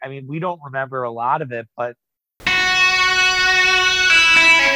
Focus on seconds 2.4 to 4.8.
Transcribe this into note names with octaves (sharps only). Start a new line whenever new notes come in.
F#4
E4
E4
C#4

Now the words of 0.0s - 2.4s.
I mean, we don't remember a lot of it, but